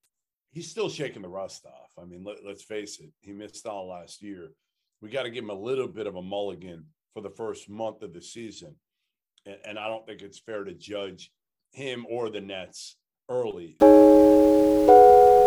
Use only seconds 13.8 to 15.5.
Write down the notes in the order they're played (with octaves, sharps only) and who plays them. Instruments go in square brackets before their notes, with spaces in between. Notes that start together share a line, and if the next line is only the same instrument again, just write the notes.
[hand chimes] D#4 G#4 C#5 G#5
G#4 B4 F#5